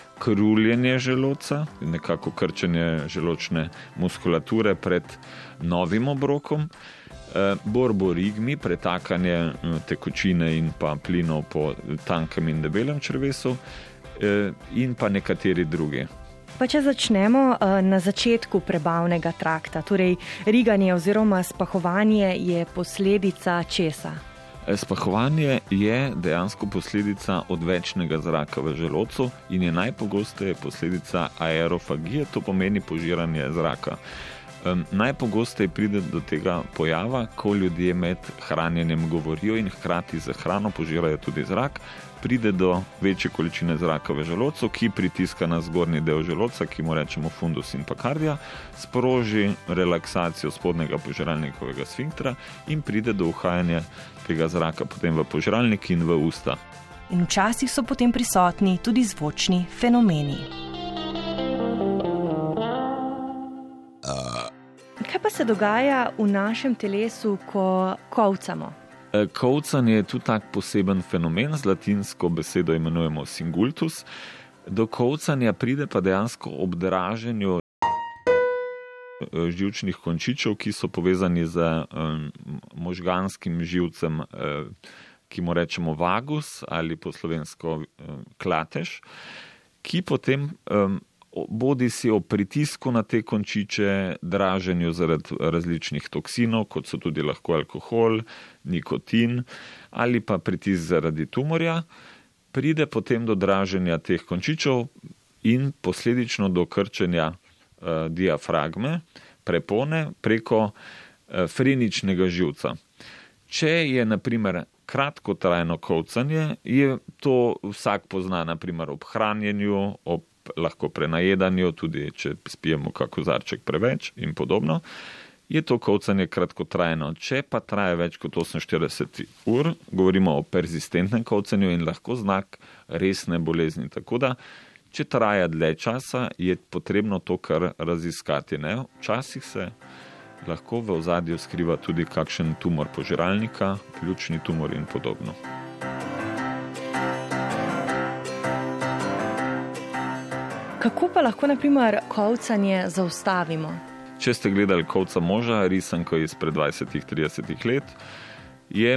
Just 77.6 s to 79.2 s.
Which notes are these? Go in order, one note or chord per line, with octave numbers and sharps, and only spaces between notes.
A#5
B4